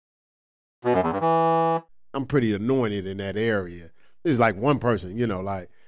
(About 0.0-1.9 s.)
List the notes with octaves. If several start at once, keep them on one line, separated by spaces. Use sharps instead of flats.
B2
F#2
E2
G2
E3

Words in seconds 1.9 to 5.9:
I'm pretty anointed in that area it's like one person, you know, like,